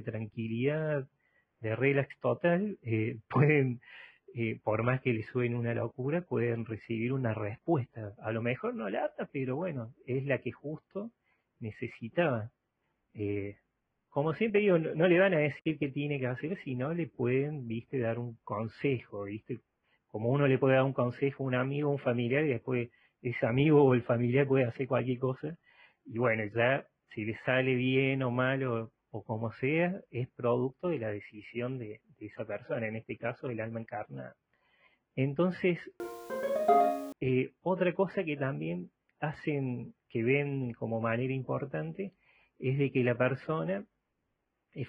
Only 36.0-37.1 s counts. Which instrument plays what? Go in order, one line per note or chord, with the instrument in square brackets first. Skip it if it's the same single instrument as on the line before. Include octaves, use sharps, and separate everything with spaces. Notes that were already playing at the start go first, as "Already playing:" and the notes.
Already playing: [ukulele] F4 A#4
C5
C#5
D#5
C#4 G#4 F5
D#5